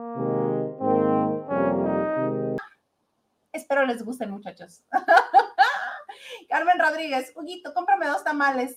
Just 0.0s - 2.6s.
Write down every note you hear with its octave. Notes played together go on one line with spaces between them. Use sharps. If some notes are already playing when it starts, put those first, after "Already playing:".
Already playing: A#3
C3 D#3 G#3
G#2 D#3 A#3 C4
F2 C3 G3 A#3 C#4
D#4
C3 D#3 G#3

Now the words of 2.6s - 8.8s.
Espero les gusten, muchachos. Carmen Rodríguez, Huguito, cómprame dos tamales.